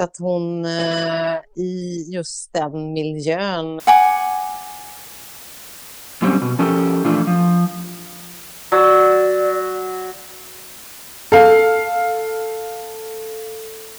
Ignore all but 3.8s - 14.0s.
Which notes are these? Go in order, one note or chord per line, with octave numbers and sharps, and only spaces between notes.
F#5 G#5 D6
F#2 A#2 D3 G3 C4 C#4
B2
F3 C#4 G4 A4 A#4
A#2 E3 F3 A3 D4 F4
F3
F#3 D5
A4 F5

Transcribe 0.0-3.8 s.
att hon eh, i just den miljön